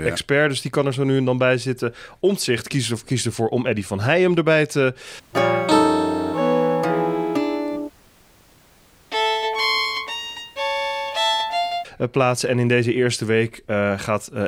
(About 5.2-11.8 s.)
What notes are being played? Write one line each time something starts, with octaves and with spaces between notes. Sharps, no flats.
A#2 F3 G3 C#5
F#2 D#4 A4
E3 B3 C#5
F3 E4 G#4
D4
A4 E5
C6 C#6
A#5
C#5 A5
E5 A5
F5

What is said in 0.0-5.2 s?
expert, dus die kan er zo nu en dan bij zitten. Omtzigt kiest, er- kiest ervoor om Eddy van Heijem erbij te